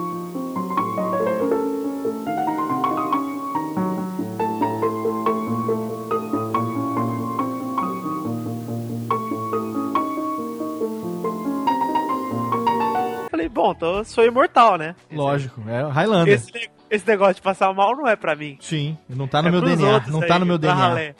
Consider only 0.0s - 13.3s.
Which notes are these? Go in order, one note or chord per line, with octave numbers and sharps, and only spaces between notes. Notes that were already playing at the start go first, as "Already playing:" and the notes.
Already playing: F3 D#4 C#6
F3
C4
F#3 C6
C6
A2 C#6
F#3 D#5
C#5
A3
C5
C#4 A#4
A4
C#4
C#4
A3
D#3 F5
F#5
D#4 A#5
C6
C3 C6
C#6
D#4
D#6
C#4 C#6
C#4
D#3 A#5
F#3
F#3
A2
A3 A5
A2 A#5
A3 C6
A3
A3 C#6
A#2
A3
A3
A3 D#6
A2
A#2 C#6
C#4
A#2 C6
A#2
C4 C#6
C4
C#6
F#3 D#6
D#3
A#2
A#2
A#2
A#2
A3 C#6
A2
A3 D#6
C#4
D#4 C#6
D#4
A#3
D#4
A3
F3
A3 C6
C#4
C4 A#5
A#5
D#4
A#5
C4 C6
A#2
A#3 C#6
A#5
A#3
A5
A#3 F#5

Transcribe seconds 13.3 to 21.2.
falei, bom, então eu sou imortal, né? Lógico. É Highlander. Esse, esse negócio de passar mal não é pra mim. Sim. Não tá no É meu DNA. Não tá aí, no meu DNA. ralé.